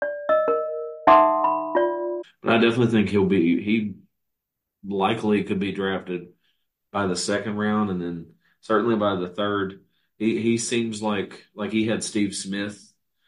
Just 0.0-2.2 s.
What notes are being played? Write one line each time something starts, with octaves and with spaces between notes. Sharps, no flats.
D5
D#5 E6
A#4
D#4 E5 F#5 C6 D6 D#6
B5
F4 D5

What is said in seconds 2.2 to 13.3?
but I definitely think he'll be he likely could be drafted by the second round, and then certainly by the third. He he seems like like he had Steve Smith